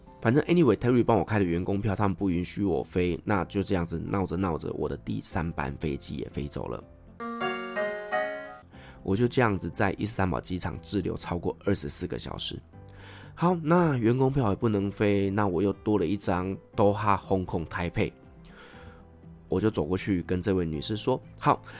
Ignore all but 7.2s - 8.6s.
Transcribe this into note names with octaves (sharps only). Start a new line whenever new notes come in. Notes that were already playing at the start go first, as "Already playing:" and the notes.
Already playing: A#3
F#3 C#5 F5
G#3 C5 D#5
C#4 D#5 F#5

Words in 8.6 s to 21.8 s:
我就这样子在伊斯坦堡机场滞留超过二十四个小时。好，那员工票也不能飞，那我又多了一张多哈 Hong Kong Taipei。我就走过去跟这位女士说：“好，